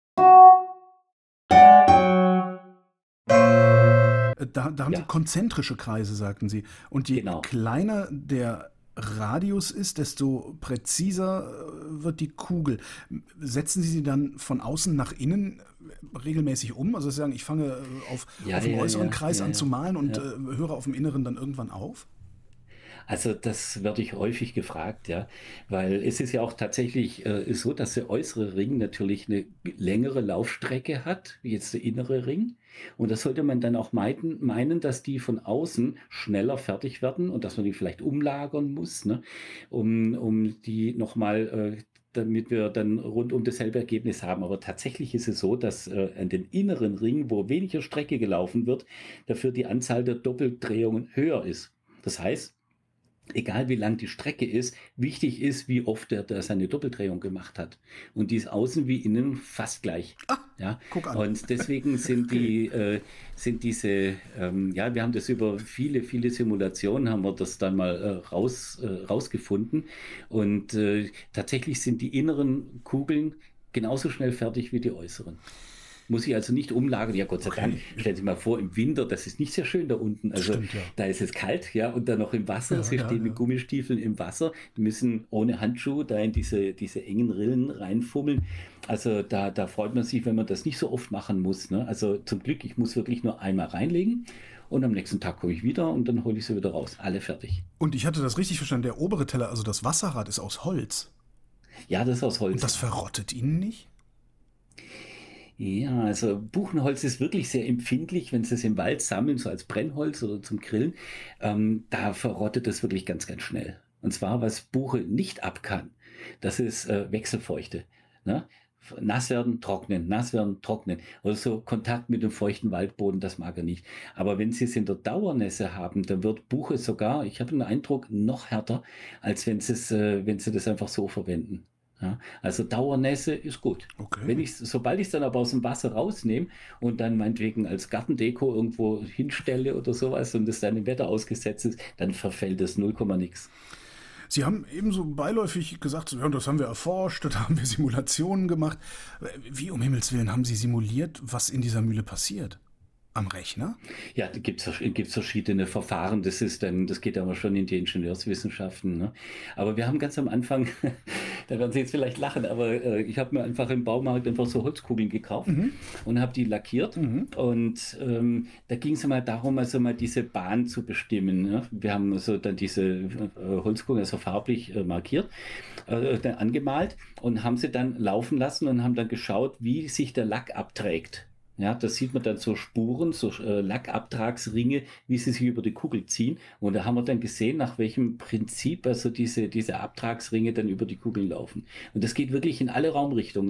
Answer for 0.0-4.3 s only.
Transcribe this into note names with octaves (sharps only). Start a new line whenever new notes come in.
F#4
G#3 D5 F#5
F#3 C#5 G5
A#2 F4 C5 C#5 E5 C6 C#6